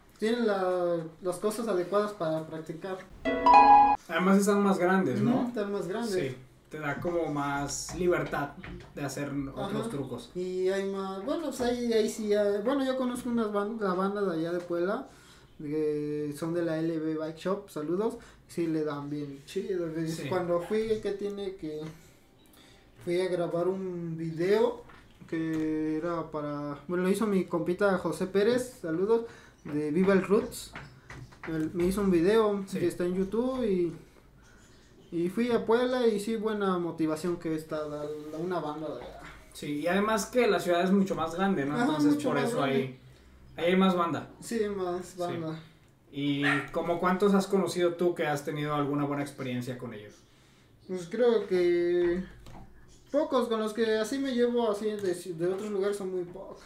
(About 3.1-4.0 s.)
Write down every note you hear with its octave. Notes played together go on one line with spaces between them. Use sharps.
C#4 F#4 B4 E5
B5
G#5